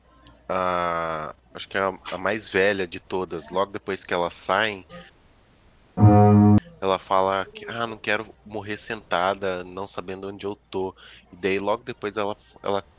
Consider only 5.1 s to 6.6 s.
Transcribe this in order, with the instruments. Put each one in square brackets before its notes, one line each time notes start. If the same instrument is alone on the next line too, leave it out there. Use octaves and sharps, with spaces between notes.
[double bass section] G#2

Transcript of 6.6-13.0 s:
ela fala que ah, não quero morrer sentada, não sabendo onde eu tô. E daí logo depois ela ela,